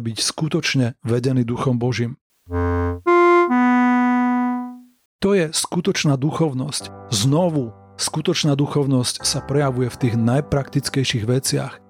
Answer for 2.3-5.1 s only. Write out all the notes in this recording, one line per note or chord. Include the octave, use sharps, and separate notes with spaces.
F2
F4
B3